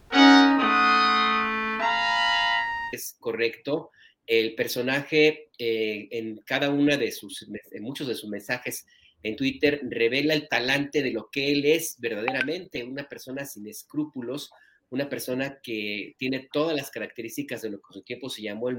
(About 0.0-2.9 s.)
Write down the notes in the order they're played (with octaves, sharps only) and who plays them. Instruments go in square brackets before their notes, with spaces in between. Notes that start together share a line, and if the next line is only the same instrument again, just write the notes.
[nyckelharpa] C#4 D#4 [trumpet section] F#4 A#4 F#5
[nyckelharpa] A3 [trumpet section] F#5 C6 D#6
[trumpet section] F5 G#5 B5 [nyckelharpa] A#5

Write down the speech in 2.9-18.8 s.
es correcto. El personaje eh, en cada una de sus, en muchos de sus mensajes en Twitter revela el talante de lo que él es verdaderamente, una persona sin escrúpulos, una persona que tiene todas las características de lo que su tiempo se llamó el